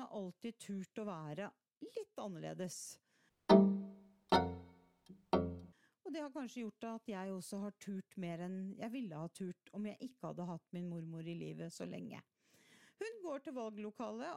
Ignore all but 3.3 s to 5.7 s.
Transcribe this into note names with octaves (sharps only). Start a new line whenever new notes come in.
E3 G3 A3 D#4
F2 A4 A#4 F5 F#5
F2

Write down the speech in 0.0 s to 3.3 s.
har alltid turt å være litt annerledes.